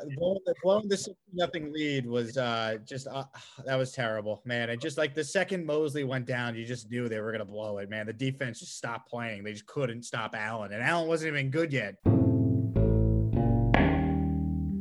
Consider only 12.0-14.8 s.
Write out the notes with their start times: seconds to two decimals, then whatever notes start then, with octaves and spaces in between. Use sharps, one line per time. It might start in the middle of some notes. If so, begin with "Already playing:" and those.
12.06 F#2 A2 C3 F3
12.76 A1 A2
13.33 F#1 A#2
13.78 D#2 G3 C#4